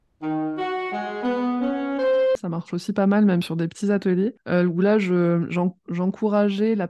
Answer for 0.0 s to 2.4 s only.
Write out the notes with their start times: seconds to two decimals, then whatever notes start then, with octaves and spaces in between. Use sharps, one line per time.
0.22 D#3
0.58 F#4
0.92 G#3
1.23 B3
1.61 C#4
1.99 C5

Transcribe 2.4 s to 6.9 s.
Ça marche aussi pas mal, même sur des petits ateliers, euh, où là, j'encourageais la